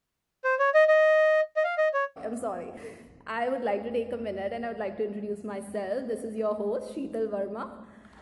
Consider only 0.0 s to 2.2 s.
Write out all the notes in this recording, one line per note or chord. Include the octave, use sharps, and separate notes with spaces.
C5
C#5
D#5
D#5
D#5
F5
D#5
C#5